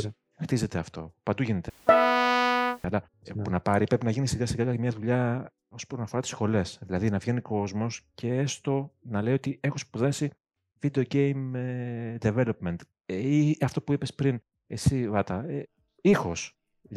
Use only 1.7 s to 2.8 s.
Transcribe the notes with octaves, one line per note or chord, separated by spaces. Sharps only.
B3 E5